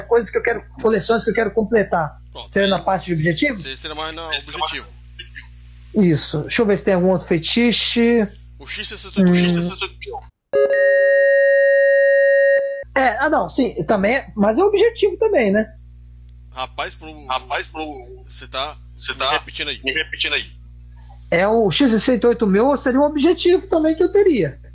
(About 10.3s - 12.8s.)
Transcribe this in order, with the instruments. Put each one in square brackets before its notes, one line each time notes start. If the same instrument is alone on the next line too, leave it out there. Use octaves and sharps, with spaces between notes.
[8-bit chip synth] G#4 C#5
C#5 A#6